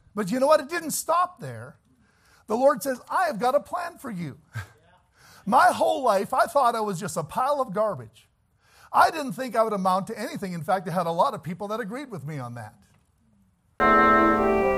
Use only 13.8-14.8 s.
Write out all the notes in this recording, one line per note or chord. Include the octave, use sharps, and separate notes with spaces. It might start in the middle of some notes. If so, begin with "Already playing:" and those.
Already playing: E2 D3 A3 C4
E4
G4
C3 G3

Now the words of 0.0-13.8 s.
but you know what? It didn't stop there. The Lord says, I have got a plan for you. My whole life, I thought I was just a pile of garbage. I didn't think I would amount to anything. In fact, I had a lot of people that agreed with me on that.